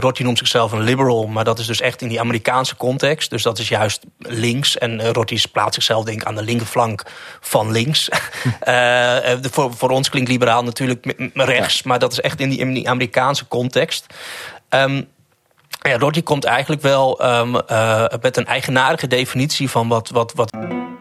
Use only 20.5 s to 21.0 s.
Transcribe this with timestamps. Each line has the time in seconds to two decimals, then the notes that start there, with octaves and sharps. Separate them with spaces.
20.54 A2
20.62 F3
20.71 B3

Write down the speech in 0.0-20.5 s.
Rotti noemt zichzelf een liberal, maar dat is dus echt in die Amerikaanse context. Dus dat is juist links. En uh, Rotti plaatst zichzelf denk ik aan de linkerflank van links. de, voor, voor ons klinkt liberaal natuurlijk rechts, ja. maar dat is echt in die, in die Amerikaanse context. Um, ja, Roddy komt eigenlijk wel um, uh, met een eigenaardige definitie van wat, wat, wat